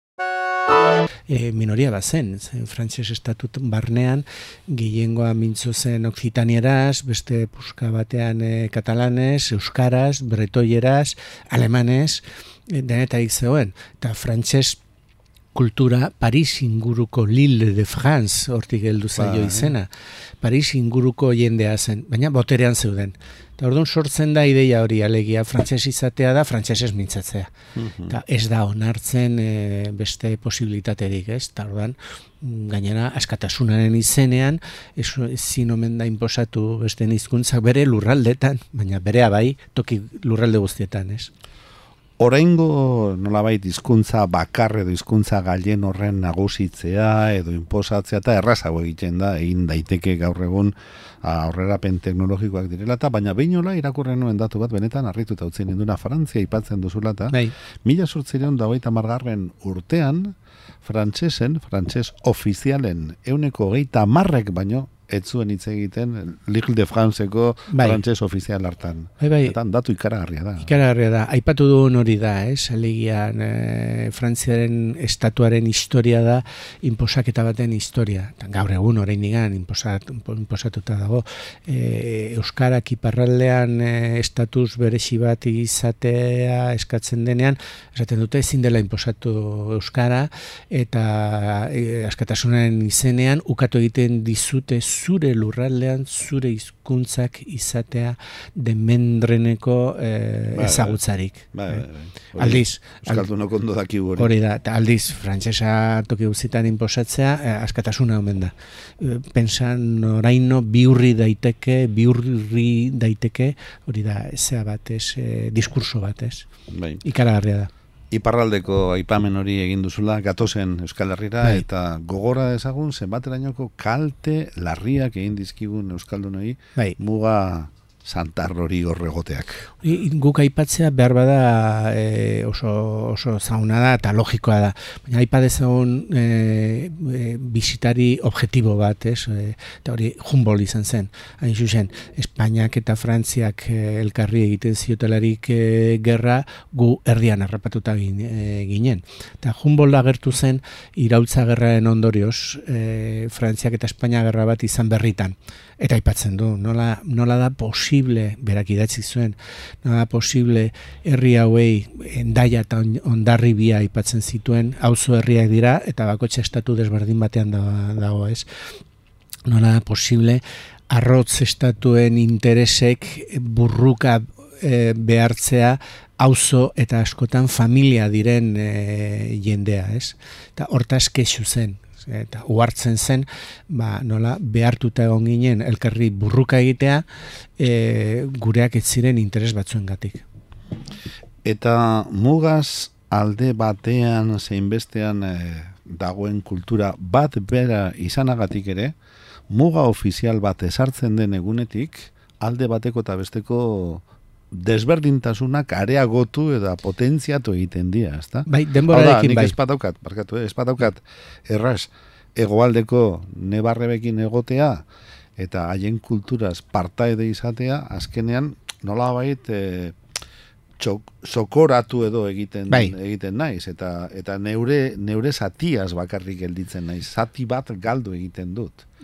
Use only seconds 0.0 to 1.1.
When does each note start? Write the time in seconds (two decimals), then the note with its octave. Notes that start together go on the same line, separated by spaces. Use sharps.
0.19 F#4 C#5 F#5
0.69 E3 A4 D5 E5 B5 D#6 E6